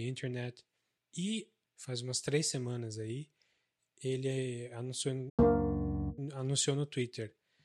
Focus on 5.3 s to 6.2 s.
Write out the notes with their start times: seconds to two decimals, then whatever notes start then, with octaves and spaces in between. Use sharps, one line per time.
5.39 C#2 F#2 A#3 D4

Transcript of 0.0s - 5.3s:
Internet. E faz umas três semanas aí, ele anunciou,